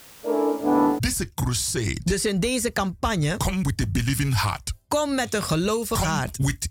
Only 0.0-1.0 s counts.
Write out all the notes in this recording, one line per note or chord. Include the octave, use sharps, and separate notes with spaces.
A3 C#4 D4 E4 A#4 D5
D#2 A2 D3 E3 B3 D4